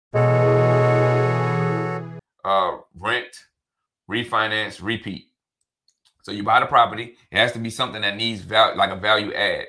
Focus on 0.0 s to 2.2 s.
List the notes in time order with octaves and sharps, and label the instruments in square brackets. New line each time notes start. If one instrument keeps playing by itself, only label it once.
[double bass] B2 [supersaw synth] E3 G#4 [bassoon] G#3 [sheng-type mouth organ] F#4 A4 C#5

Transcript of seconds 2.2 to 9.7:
uh, rent, refinance, repeat. So you buy the property. It has to be something that needs value, like a value add.